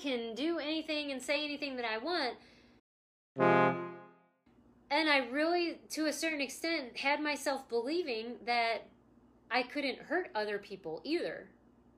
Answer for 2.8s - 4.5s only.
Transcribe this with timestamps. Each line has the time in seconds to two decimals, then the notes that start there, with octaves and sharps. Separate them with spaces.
3.37 C3 F3 G#3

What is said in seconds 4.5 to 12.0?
And I really, to a certain extent, had myself believing that I couldn't hurt other people either.